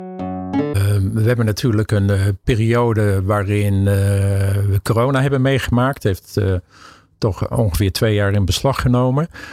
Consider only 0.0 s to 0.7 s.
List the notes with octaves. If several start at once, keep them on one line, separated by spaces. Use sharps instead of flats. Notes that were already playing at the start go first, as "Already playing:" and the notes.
Already playing: F#3
F#2
C#4
D3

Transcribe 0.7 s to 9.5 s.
we hebben natuurlijk een periode waarin we corona hebben meegemaakt. Heeft toch ongeveer twee jaar in beslag genomen.